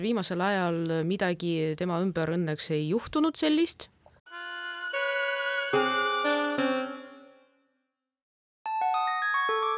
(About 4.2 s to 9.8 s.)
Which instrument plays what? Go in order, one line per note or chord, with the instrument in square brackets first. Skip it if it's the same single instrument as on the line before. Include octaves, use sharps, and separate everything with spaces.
[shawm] F4 [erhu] F#6
[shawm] B4 [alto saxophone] C#5
[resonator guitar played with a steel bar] C4 G#4 [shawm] D6
[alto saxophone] D4
[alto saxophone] C4 [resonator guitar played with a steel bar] C#4
[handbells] A5
F#5
D#6
A#6
G#6
C#6
A4
D6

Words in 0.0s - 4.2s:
viimasel ajal midagi tema ümber õnneks ei juhtunud sellist,